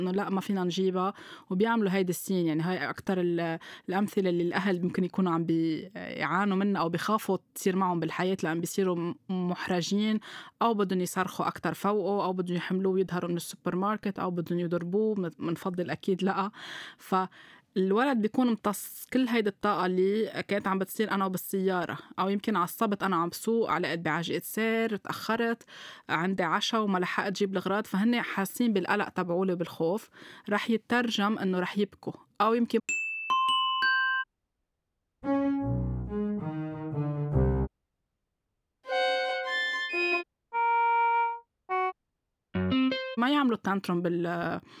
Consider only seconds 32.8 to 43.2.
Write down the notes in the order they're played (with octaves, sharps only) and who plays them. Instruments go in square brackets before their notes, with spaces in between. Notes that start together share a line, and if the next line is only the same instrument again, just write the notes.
[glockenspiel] E7
C6
F#7
G6
[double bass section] C#4
B1
G#3
D#3
D3
C2
[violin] C5 F#5
C6 A6
F4 D#7
[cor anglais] A#4
F#4
[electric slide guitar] F#2
C4
C5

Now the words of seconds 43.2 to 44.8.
ما يعملوا tantrum بال